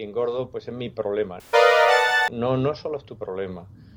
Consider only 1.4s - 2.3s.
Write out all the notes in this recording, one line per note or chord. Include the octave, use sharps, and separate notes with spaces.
A#4 B4 D5 D#5 F5
F#5 A5 A6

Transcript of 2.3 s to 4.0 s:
No, no solo es tu problema,